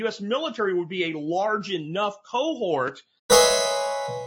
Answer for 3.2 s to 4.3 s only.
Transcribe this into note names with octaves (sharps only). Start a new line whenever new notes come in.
B4 C#5 D#5 E5 G#5 C6